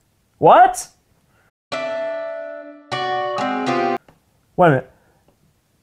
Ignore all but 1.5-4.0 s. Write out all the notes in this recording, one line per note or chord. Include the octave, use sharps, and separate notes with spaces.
D4 E5
F#4 D5
G#3 C4
B3 F4 G4 C5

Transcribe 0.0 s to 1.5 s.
What?